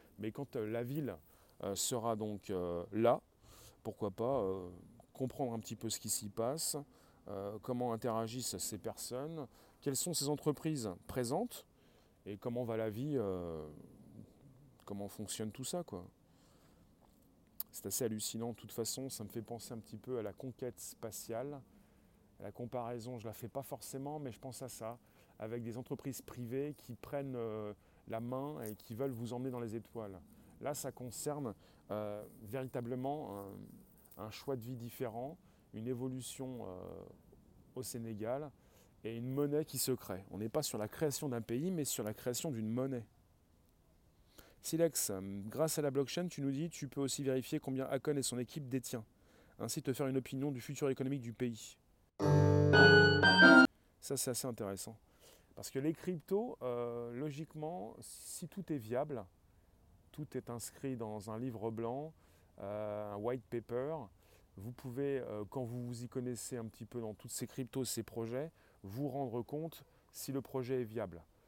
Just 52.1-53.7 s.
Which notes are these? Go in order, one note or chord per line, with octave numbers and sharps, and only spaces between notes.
G2 D3
F3 F#3 G#4 F#6
F#3 G6
D#3 C4 E4 F6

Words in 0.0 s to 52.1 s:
Mais quand euh, la ville sera donc là, pourquoi pas comprendre un petit peu ce qui s'y passe, euh, comment interagissent ces personnes, quelles sont ces entreprises présentes et comment va la vie, euh, comment fonctionne tout ça. quoi. C'est assez hallucinant. De toute façon, ça me fait penser un petit peu à la conquête spatiale. La comparaison, je ne la fais pas forcément, mais je pense à ça, avec des entreprises privées qui prennent euh, la main et qui veulent vous emmener dans les étoiles. Là, ça concerne euh, véritablement un, choix de vie différent, une évolution euh, au Sénégal et une monnaie qui se crée. On n'est pas sur la création d'un pays, mais sur la création d'une monnaie. Silex, grâce à la blockchain, tu nous dis, tu peux aussi vérifier combien Akon et son équipe détient, ainsi te faire une opinion du futur économique du pays.